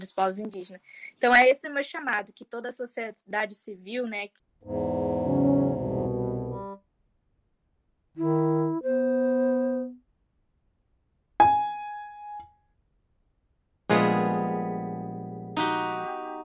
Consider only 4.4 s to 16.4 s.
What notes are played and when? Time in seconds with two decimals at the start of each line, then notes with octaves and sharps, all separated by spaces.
4.63 E2 G#2
5.26 C#3 F#3 C#4
5.78 C2 B2
6.48 G3
8.17 D#3 E4
8.83 B3 C5
11.40 G#5
13.89 A#1 G3 G#3 B3 F4 G#4
15.56 D#4 F#4 G4